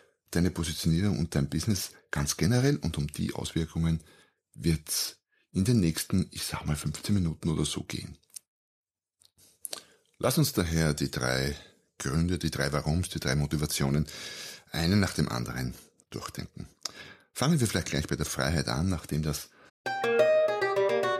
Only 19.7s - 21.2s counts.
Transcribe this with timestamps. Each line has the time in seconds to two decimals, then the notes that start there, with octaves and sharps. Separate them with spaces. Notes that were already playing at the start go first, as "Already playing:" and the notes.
19.86 G5
20.04 A#3
20.19 D#5
20.48 G#4
20.61 G4
20.76 G3
20.89 A#3
21.03 F#4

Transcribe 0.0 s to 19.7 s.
deine Positionierung und dein Business ganz generell und um die Auswirkungen wird's in den nächsten, ich sag mal 15 Minuten oder so gehen. Lass uns daher die drei Gründe, die drei Warums, die drei Motivationen einen nach dem anderen durchdenken. Fangen wir vielleicht gleich bei der Freiheit an, nachdem das